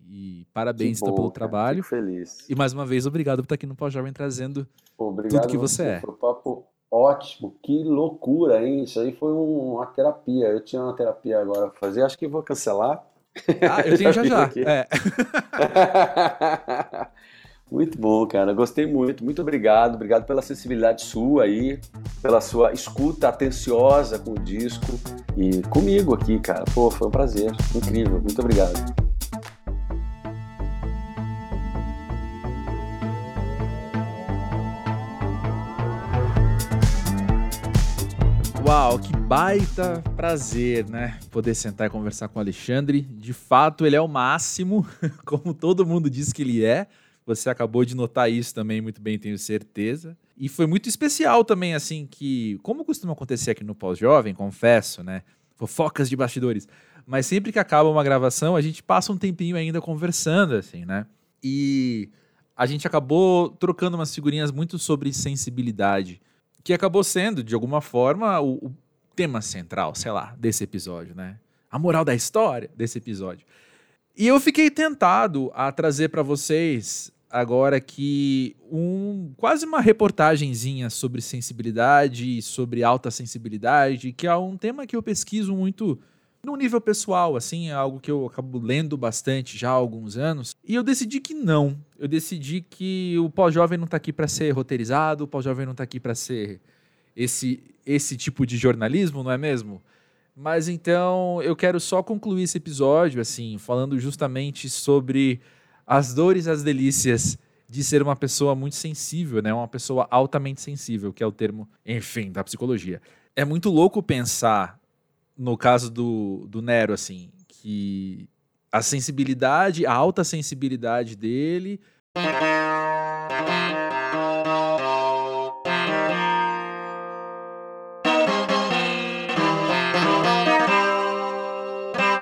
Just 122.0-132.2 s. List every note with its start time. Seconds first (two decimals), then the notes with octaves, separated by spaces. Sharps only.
122.16 F3
122.24 D#3
122.32 C3
122.40 D#3
123.30 C3
123.38 D#3
123.46 C3 F3
123.69 D#3
123.91 C3
124.12 D#3
124.45 D#3
124.78 C3
125.65 C3 F3
125.87 D#3 G3
126.09 F3 A#3
128.05 A#3 D#4
128.26 G3 C4
128.49 G3 C4
128.70 F3 A#3
129.29 A#3
129.36 D#3 G3
129.68 C3 F3
129.94 F3
130.02 D#3 G3
130.23 F3 A#3
130.46 A#3 D#4
130.59 A#3
130.67 G3 C4
131.94 A#3
131.98 G3 C4